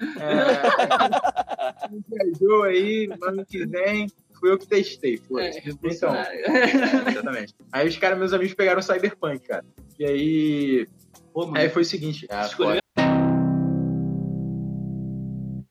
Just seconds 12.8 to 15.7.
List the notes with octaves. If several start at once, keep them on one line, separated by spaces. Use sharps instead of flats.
C2 E3 C4 D#5 A#5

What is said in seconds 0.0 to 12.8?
É, viajou aí, no ano que vem, fui eu que testei, foda-se. É, então, é, exatamente. Aí os caras, meus amigos, pegaram o Cyberpunk, cara. E aí. Pô, mano, Aí foi o seguinte. ah, escolheu foda.